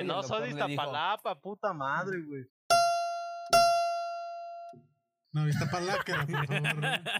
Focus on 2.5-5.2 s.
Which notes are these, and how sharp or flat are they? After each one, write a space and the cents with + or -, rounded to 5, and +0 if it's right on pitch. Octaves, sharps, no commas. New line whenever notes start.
F5 -25
F5 -30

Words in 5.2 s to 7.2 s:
No, está palácara, por favor.